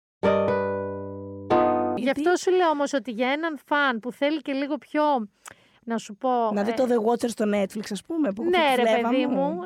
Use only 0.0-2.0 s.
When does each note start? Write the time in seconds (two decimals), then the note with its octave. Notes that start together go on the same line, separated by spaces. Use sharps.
0.23 G2 A#4 D5 D#5
0.48 B4
1.50 B3 D#4 F4 A4